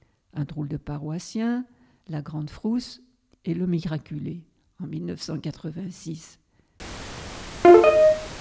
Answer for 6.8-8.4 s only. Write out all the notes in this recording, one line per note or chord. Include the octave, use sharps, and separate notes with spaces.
F4
A4
D#5